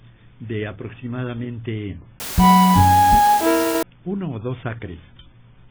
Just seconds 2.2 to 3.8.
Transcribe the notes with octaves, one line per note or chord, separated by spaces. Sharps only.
F#3 F#5 B5
F#2 G#5
B3
E4 A#4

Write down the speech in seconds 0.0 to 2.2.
de aproximadamente